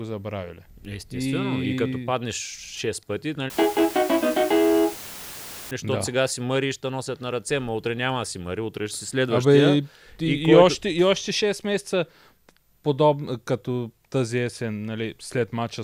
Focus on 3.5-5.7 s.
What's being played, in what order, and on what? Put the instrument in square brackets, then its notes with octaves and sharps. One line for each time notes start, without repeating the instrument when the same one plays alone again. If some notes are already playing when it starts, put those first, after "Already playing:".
[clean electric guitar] E4 G#4
E4 G#4
D#4 F#4
C#4 E4
B3 D#4
D#4 F#4
E4 G#4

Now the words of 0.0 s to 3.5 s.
забравили. Естествено. И... И- и като паднеш 6 пъти, нали,